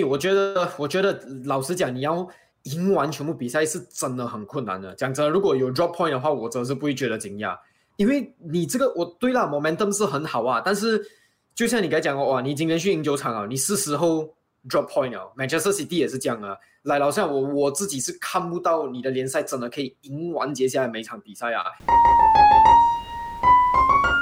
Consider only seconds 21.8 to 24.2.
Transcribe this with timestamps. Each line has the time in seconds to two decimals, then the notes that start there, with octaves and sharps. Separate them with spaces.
21.88 A#5
22.05 A#5
22.19 A5
22.35 G#5
22.51 A5
22.65 A#5
23.43 B5
23.74 C6
23.89 C#6
24.04 F6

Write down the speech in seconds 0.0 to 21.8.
我觉得，我觉得老实讲，你要赢完全部比赛是真的很困难的。讲真，如果有 drop point 的话，我真是不会觉得惊讶，因为你这个，我对了，momentum 是很好啊，但是。就像你刚才讲的，哇，你今天去赢九场啊，你是时候 drop point 了。Manchester City 也是这样啊。来，老像我我自己是看不到你的联赛真的可以赢完接下来每场比赛啊。